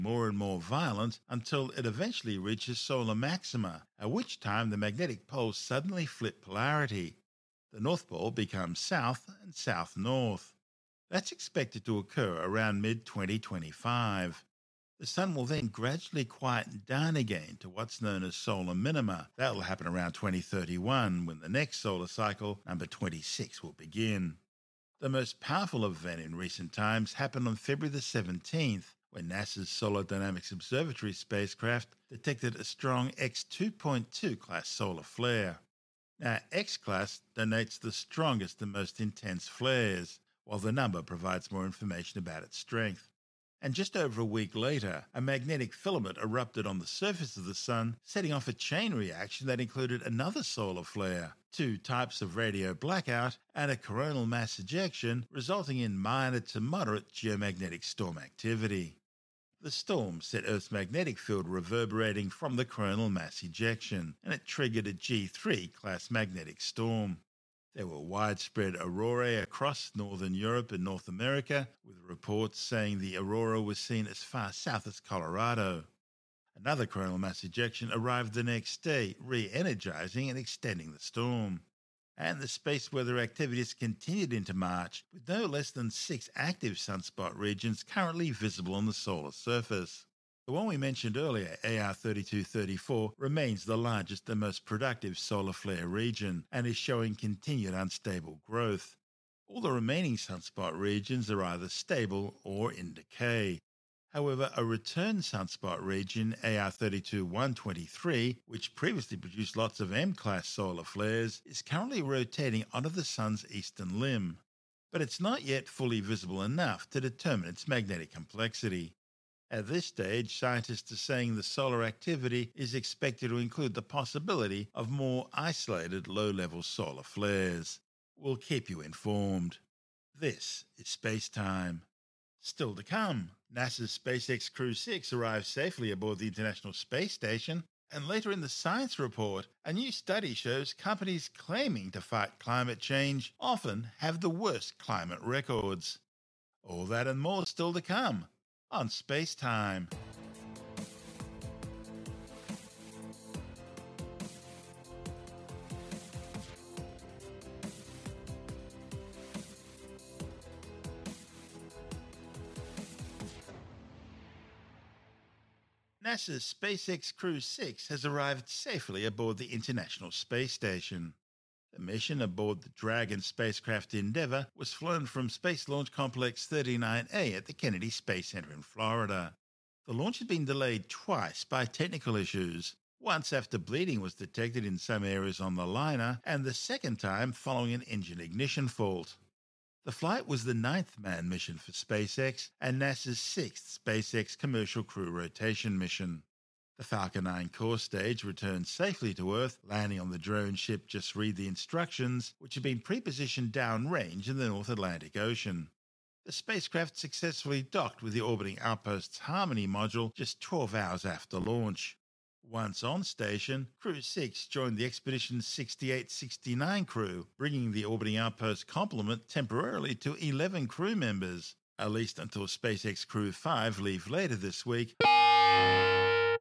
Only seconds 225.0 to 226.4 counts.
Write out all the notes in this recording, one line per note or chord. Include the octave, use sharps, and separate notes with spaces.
A#4 G#5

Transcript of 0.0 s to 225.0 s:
more and more violent until it eventually reaches solar maxima, at which time the magnetic poles suddenly flip polarity. The North Pole becomes south and south north. That's expected to occur around mid 2025. The sun will then gradually quieten down again to what's known as solar minima. That will happen around 2031 when the next solar cycle, number 26, will begin. The most powerful event in recent times happened on February the 17th when NASA's Solar Dynamics Observatory spacecraft detected a strong X2.2 class solar flare. Now, X class denotes the strongest and most intense flares, while the number provides more information about its strength. And just over a week later, a magnetic filament erupted on the surface of the Sun, setting off a chain reaction that included another solar flare, two types of radio blackout, and a coronal mass ejection, resulting in minor to moderate geomagnetic storm activity. The storm set Earth's magnetic field reverberating from the coronal mass ejection, and it triggered a G3 class magnetic storm. There were widespread aurorae across northern Europe and North America, with reports saying the aurora was seen as far south as Colorado. Another coronal mass ejection arrived the next day, re energizing and extending the storm. And the space weather activities continued into March, with no less than six active sunspot regions currently visible on the solar surface. The one we mentioned earlier, AR 3234, remains the largest and most productive solar flare region and is showing continued unstable growth. All the remaining sunspot regions are either stable or in decay. However, a return sunspot region, AR 32123, which previously produced lots of M class solar flares, is currently rotating onto the Sun's eastern limb. But it's not yet fully visible enough to determine its magnetic complexity. At this stage, scientists are saying the solar activity is expected to include the possibility of more isolated low level solar flares. We'll keep you informed. This is Space Time. Still to come, NASA's SpaceX Crew 6 arrives safely aboard the International Space Station. And later in the science report, a new study shows companies claiming to fight climate change often have the worst climate records. All that and more still to come on Space Time. NASA's SpaceX Crew 6 has arrived safely aboard the International Space Station. The mission aboard the Dragon spacecraft Endeavour was flown from Space Launch Complex 39A at the Kennedy Space Center in Florida. The launch had been delayed twice by technical issues, once after bleeding was detected in some areas on the liner, and the second time following an engine ignition fault. The flight was the ninth manned mission for SpaceX and NASA's sixth SpaceX commercial crew rotation mission. The Falcon 9 core stage returned safely to Earth, landing on the drone ship Just Read the Instructions, which had been pre-positioned downrange in the North Atlantic Ocean. The spacecraft successfully docked with the orbiting outpost's Harmony module just 12 hours after launch. Once on station, Crew 6 joined the Expedition 6869 crew, bringing the orbiting outpost complement temporarily to 11 crew members, at least until SpaceX Crew 5 leave later this week